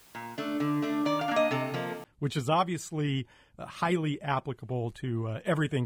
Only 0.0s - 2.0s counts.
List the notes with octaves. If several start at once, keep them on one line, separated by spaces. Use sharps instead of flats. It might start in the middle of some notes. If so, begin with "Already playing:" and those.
A#2
A3 D4
D3
A3 D4
D#3 D5
F5
A#3 D4
D#5
C3 A4
F3 A#3